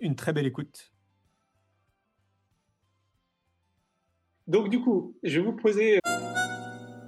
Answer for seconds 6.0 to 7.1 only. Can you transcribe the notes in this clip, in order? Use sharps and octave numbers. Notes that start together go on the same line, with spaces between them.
A#2 F#3 B3 D#4 G4 F5
F#5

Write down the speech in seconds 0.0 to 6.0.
une très belle écoute. Donc, du coup, je vais vous poser